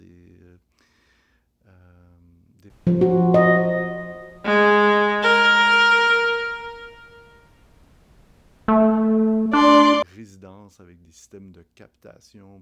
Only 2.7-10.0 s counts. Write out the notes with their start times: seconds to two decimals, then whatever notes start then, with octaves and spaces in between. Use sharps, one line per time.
2.87 F3
3.01 F#4
3.34 D#5
4.45 G#3
5.23 A#4
8.68 A3
9.53 D4 D5 C6